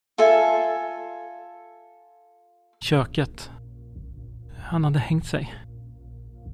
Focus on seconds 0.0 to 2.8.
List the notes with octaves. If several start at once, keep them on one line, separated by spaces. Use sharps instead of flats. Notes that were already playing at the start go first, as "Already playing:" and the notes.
F4 A4 E5 G#5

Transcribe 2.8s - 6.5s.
köket. Han hade hängt sig.